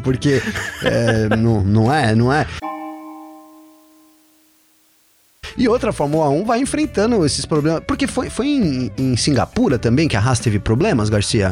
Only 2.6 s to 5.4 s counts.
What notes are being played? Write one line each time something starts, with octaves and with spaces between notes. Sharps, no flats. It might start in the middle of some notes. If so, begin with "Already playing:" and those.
D#4 D#5 G5 G#5 A#5 C6